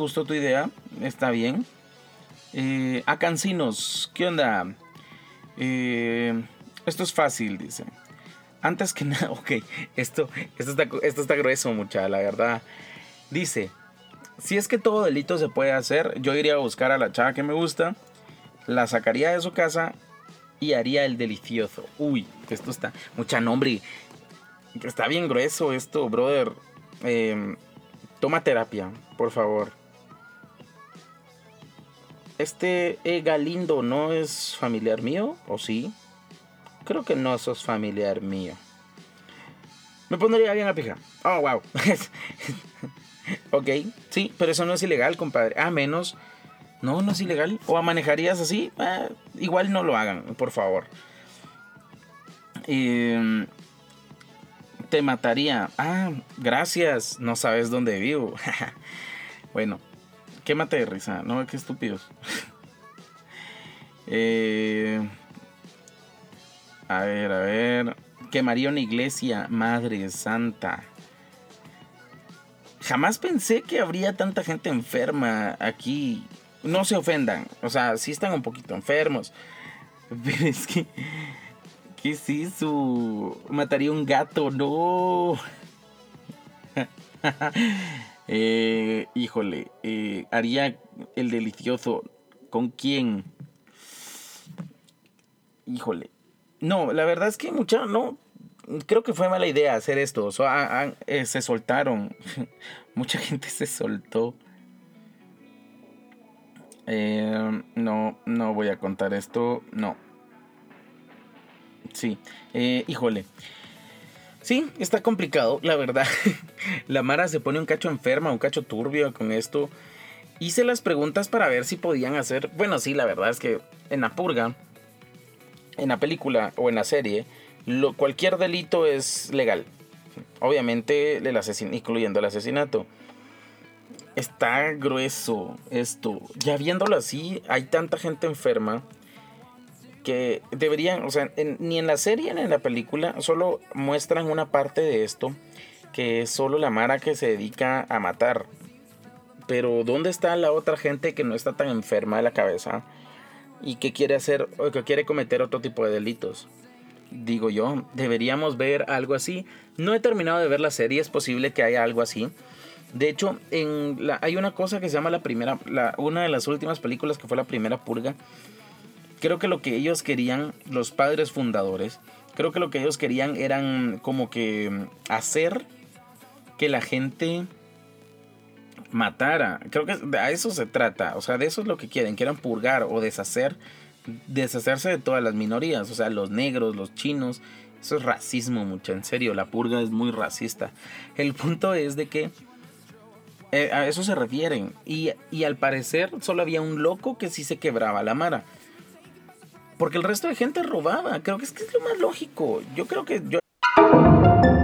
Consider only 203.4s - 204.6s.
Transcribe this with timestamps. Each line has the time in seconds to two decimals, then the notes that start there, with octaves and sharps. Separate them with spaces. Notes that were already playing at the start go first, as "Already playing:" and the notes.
203.63 B5 D#6 F6 F#6 C7
203.76 E4 G#4 A4 A#5 D6 D#6
203.92 D#3 E3 A#3 C4 D#4
204.05 D2 G2 F4
204.21 A2 F#3 F5
204.42 E2 C4 A6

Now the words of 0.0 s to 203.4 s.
gustó tu idea, está bien. Eh, a Cancinos, ¿qué onda? Eh, esto es fácil, dice. Antes que nada, ok, esto, esto, está, esto está grueso, mucha, la verdad. Dice, si es que todo delito se puede hacer, yo iría a buscar a la chava que me gusta, la sacaría de su casa y haría el delicioso. Uy, esto está mucha nombre. Está bien grueso esto, brother. Em, toma terapia, por favor. Este E. Galindo no es familiar mío, ¿o sí? Creo que no sos familiar mío. Me pondría bien a pija. Oh, wow. Ok, sí, pero eso no es ilegal, compadre. A menos. No, no es ilegal. O manejarías así. Ah, igual no lo hagan, por favor. Em, te mataría. Ah, gracias. No sabes dónde vivo. bueno, quémate de risa. No, qué estúpidos. Eh, a ver, a ver. Quemaría una iglesia, Madre Santa. Jamás pensé que habría tanta gente enferma aquí. No se ofendan. O sea, sí están un poquito enfermos. Pero es que. ¿Qué es eso? Mataría un gato, no. Eh, híjole, eh, haría el delicioso. ¿Con quién? Híjole. No, la verdad es que mucha, no, creo que fue mala idea hacer esto. O sea, eh, se soltaron. Mucha gente se soltó. Eh, no, no voy a contar esto. No. Sí, eh, híjole. Sí, está complicado, la verdad. la Mara se pone un cacho enferma, un cacho turbio con esto. Hice las preguntas para ver si podían hacer. Bueno, sí, la verdad es que en la purga, en la película o en la serie, cualquier delito es legal. Obviamente, el incluyendo el asesinato. Está grueso esto. Ya viéndolo así, hay tanta gente enferma que deberían, o sea, ni en la serie ni en la película, solo muestran una parte de esto, que es solo la Mara que se dedica a matar. Pero ¿dónde está la otra gente que no está tan enferma de la cabeza y que quiere hacer o que quiere cometer otro tipo de delitos? Digo yo, deberíamos ver algo así. No he terminado de ver la serie, es posible que haya algo así. De hecho, hay una cosa que se llama la primera, la, una de las últimas películas que fue la primera purga, creo que lo que ellos querían, los padres fundadores, creo que lo que ellos querían eran como que mm, hacer que la gente matara. Creo que a eso se trata. O sea, de eso es lo que quieren. Quieren purgar o deshacer. Deshacerse de todas las minorías. O sea, los negros, los chinos. Eso es racismo, mucho. En serio, la purga es muy racista. El punto es de que eh, a eso se refieren. Y, y, al parecer solo había un loco que sí se quebraba la mara. Porque el resto de gente robaba. Creo que es que es lo más lógico. Yo creo que yo